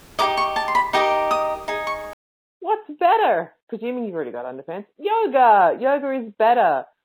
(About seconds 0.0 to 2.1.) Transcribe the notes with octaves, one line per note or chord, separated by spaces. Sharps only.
D#4 G4 A#4 D#5 D6
C#6
A5
C6
B5
D#4 G4 A#4 D#5 D6
D#6
D#4 G#4
C#6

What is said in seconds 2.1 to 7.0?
What's better? Presuming you've already got underpants. Yoga! Yoga is better.